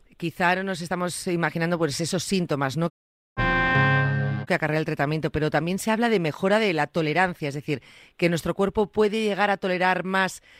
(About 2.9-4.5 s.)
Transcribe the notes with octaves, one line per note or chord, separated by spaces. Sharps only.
D#1 B2 F3 C4
G#2 C#3